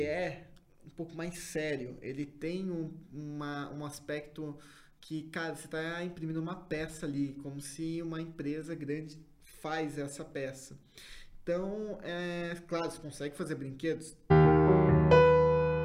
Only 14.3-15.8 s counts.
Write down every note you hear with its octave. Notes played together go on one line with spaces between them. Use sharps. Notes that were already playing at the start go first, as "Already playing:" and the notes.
Already playing: D#2 G4
D#3
F#3
D#2
B4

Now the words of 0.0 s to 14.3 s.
é um pouco mais sério, ele tem um, uma, um aspecto que, cara, você está imprimindo uma peça ali, como se uma empresa grande faz essa peça. Então, é claro, você consegue fazer brinquedos?